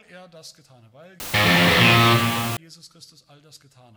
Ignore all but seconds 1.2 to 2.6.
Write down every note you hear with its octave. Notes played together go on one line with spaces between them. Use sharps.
G#2
F2
F2
E2
A#2